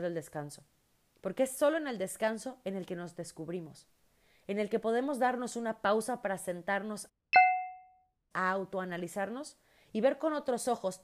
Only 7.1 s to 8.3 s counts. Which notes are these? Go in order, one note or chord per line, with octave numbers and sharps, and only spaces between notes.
F#5 C7 E7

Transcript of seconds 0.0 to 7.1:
del descanso, porque es solo en el descanso en el que nos descubrimos, en el que podemos darnos una pausa para sentarnos